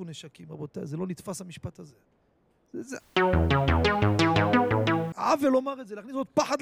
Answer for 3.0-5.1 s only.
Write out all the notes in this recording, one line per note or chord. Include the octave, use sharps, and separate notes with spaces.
F#3
E2
C#3
E2
G#3
G#2
E3
G#2
B3
A2
E3